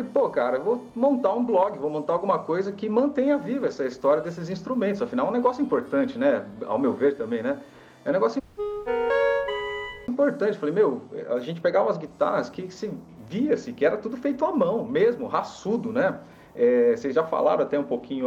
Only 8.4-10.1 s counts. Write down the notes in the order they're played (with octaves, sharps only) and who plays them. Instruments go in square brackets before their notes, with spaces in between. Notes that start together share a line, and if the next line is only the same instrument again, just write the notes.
[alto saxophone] G#4
[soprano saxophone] B3 [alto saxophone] A#4
[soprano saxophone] C#5
[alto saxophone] G#4 [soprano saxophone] B5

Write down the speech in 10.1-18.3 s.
importante. Falei, meu, a gente pegava umas guitarras que se via-se que era tudo feito à mão, mesmo, raçudo, né? É, vocês já falaram até um pouquinho